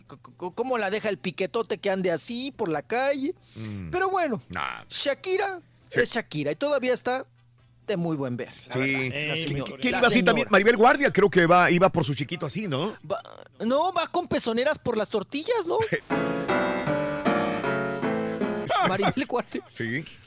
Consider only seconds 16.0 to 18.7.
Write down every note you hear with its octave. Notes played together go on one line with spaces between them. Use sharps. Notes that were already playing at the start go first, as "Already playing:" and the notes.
F2 C#3 E3 A3 C#4
B1 B2 G3 C4 E4
D#2 D3 G3
A1 G#2 F3 A#3 D4
C#3 F#3 A3
A2 E3 A3 C4
A2 F3 G#3